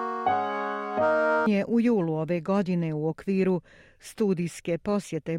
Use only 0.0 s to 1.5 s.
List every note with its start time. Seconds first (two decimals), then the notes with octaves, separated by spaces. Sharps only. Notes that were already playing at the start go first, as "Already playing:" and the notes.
Already playing: A#3 F#4
0.26 G#3 C#4 G#4 C#5 F#5
0.97 A#3 D#4 A#4 D#5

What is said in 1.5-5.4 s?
je u julu ove godine u okviru studijske posjete